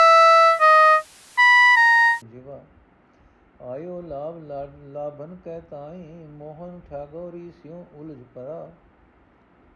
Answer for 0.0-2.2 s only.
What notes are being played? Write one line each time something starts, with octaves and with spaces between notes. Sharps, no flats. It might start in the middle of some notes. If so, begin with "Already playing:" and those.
Already playing: E5
D#5
B5
A#5